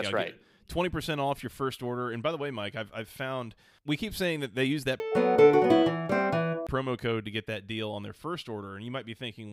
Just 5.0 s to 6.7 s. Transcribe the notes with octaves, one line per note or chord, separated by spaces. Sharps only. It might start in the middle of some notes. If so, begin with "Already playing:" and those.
Already playing: A4
F#3 B3
D3 A4
F#4
F#3 B3
E4
E3
G3 C4
E3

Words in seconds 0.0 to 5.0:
That's right. Twenty percent off your first order. And by the way, Mike, I've I've found we keep saying that they use that